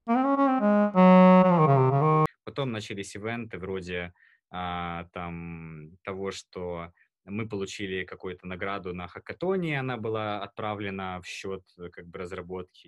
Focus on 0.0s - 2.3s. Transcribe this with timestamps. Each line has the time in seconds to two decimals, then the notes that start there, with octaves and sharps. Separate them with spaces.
0.09 A#3
0.17 C4
0.25 C#4
0.37 C#4
0.48 C4
0.61 G#3
0.96 F#3
1.43 F#3
1.51 F3
1.59 D#3
1.67 C#3
1.78 C3
1.91 C#3
2.02 D#3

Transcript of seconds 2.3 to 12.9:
Потом начались ивенты вроде а, там того, что мы получили какую-то награду на хакатоне, она была отправлена в счет э, как бы разработки,